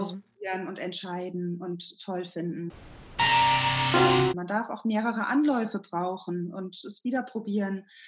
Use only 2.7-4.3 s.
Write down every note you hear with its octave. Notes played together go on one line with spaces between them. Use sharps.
C3 D4 A#5
C4 F4 F#4